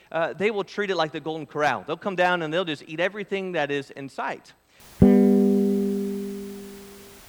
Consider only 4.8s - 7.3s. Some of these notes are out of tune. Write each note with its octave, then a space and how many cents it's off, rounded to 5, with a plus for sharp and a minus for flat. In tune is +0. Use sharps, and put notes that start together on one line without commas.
G3 +30 B3 +0